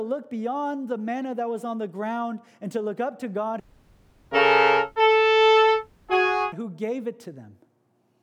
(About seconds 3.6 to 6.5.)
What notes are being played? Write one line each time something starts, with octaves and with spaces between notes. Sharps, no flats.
C#3 A4 A#4
A4
F#4 G#4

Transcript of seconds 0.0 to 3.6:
look beyond the manna that was on the ground and to look up to God